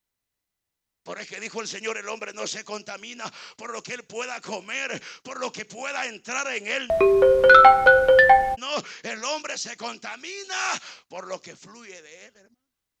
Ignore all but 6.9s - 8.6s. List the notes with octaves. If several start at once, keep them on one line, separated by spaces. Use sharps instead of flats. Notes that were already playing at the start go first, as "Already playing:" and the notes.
Already playing: E5
G4
C5
C5
F#6
E6
G5
C5 F#6
C5
A6
G5